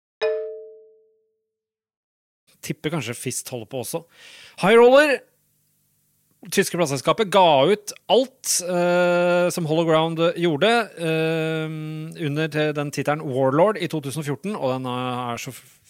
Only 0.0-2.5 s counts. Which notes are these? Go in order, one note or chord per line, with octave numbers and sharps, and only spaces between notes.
A4 D#5